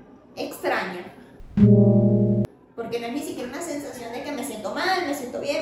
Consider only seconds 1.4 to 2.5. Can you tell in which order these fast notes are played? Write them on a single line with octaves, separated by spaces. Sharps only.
G#3 G3 A#2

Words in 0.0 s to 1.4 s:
extraña,